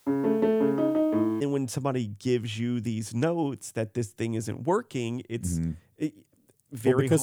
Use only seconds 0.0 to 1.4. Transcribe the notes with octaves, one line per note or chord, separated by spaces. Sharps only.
C#3
A3
A3
C#3
D#4
D#4
A2